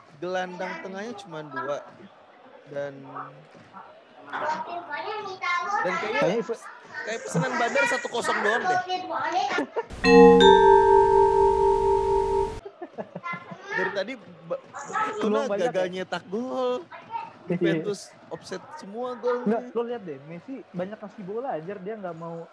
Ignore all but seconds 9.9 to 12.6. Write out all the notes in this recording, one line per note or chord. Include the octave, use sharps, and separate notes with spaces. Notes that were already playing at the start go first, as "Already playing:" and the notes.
F#3 C4 A#4 F#5 G#5
G4 A4 A5 A#5